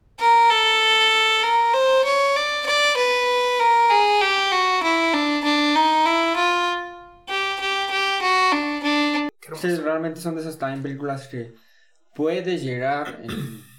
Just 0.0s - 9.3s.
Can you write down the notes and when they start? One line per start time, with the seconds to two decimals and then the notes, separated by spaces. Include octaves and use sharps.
0.20 A#4
0.50 A4
1.43 A#4
1.74 C5
2.05 C#5
2.36 D5
2.67 D5
2.97 B4
3.60 A#4
3.90 G#4
4.21 G4
4.52 F#4
4.83 E4
5.14 D4
5.44 D4
5.75 D#4
6.06 E4
6.37 F4
7.29 G4
7.61 G4
7.91 G4
8.22 F#4
8.53 D4
8.83 D4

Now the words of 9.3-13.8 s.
Qué Sí, hermoso". realmente son de esas también películas que puedes llegar en-